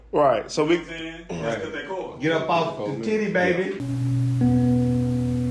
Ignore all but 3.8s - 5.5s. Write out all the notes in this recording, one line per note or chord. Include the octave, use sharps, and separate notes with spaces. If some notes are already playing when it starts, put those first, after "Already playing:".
Already playing: B2 C#4
B2
E2 B3
E2
E2